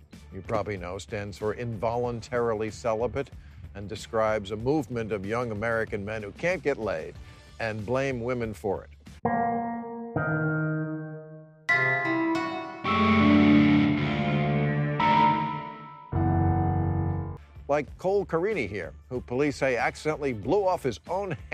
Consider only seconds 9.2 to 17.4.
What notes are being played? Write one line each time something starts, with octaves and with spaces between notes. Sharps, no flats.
A#3
D#3
C3 F4 G#4 B6
G3 E4
F#4
F#2 G#3 A3 G4 C#6 E6
D3 F#3 D4
D2 G#3 F4
D3
D#3 A3 A#5 B5 E6
F#1 E2 E4 F#5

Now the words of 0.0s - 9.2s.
you probably know, stands for involuntarily celibate and describes a movement of young American men who can't get laid and blame women for it.